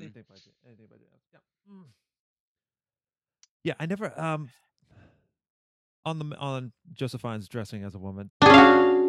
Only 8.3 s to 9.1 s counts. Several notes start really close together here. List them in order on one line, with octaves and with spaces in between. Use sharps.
D4 G#4 C#4 F5 F#4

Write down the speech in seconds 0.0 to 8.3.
Anything by J- anything by Jane Austen. Yeah. Mm. Yeah, I never um on the on Joseph Fiennes dressing as a woman.